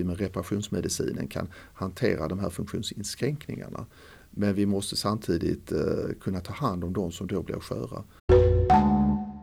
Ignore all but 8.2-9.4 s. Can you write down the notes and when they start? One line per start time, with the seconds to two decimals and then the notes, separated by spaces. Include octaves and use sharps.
8.29 A1 F2 F#4 B4
8.70 D2 G#3 F#5 A5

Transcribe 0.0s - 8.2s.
vi med reparationsmedicinen kan hantera de här funktionsinskränkningarna. Men vi måste samtidigt eh, kunna ta hand om de som då blir sköra